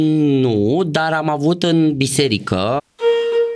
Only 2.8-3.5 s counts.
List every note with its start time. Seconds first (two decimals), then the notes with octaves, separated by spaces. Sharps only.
3.00 A#4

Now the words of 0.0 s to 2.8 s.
nu, dar am avut în biserică,